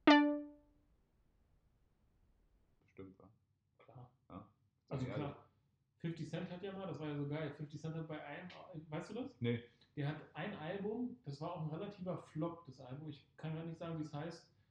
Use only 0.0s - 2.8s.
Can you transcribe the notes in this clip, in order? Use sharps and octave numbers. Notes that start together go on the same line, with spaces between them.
D4 D5